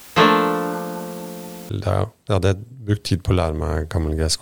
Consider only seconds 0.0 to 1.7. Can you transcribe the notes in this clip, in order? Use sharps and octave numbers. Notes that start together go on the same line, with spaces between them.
F3 A3 A#3 D4